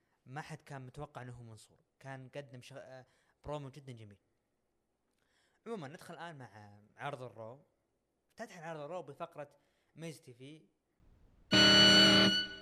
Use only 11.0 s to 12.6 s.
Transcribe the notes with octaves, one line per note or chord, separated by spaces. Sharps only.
G3 D#4 F#6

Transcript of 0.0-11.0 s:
ما حد كان متوقع إنه هو منصور. كان قدم شغ... برومو جدا جميل. عموما ندخل الآن مع عرض الرو افتتح عرض الرو بفقرة ميز TV.